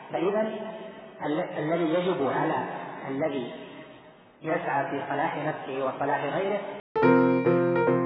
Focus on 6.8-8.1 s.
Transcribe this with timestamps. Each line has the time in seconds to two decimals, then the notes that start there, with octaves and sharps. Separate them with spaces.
6.96 A4
7.02 C3 F3 C4 A#4
7.45 C3 F3 C4
7.76 A#4
7.87 C3 F3 C4 C5